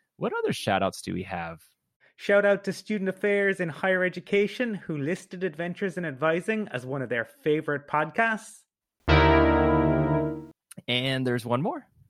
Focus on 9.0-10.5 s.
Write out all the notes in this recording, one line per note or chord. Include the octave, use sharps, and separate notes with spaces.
D#2 D3 D#4 E4 A#4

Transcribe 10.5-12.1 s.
And there's one more.